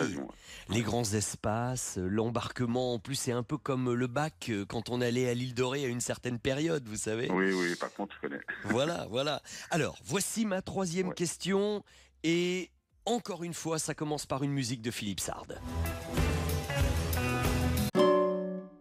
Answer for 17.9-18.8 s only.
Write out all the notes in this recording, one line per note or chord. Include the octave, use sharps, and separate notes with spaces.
F#3 D4 C6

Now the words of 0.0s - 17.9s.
l'occasion. Les grands espaces, l'embarquement, en plus c'est un peu comme le bac euh, quand on allait à l'île Dorée à une certaine période, vous savez. Oui, oui, par contre, je connais. Voilà, voilà. Alors, voici ma troisième question. Et encore une fois, ça commence par une musique de Philippe Sard.